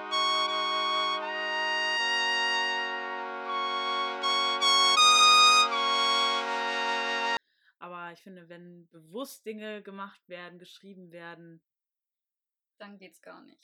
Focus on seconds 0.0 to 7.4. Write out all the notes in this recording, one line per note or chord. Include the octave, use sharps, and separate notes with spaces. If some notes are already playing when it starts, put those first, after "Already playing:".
Already playing: G#3 D#4 F#4
C#6
C#6
A#5
A#3 C#4 F#4
C#6
C#6
C#6
A#3 C#4 F#4 D#6
C#6
A#5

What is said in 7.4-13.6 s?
Aber ich finde, wenn bewusst Dinge gemacht werden, geschrieben werden, Dann geht's gar nicht.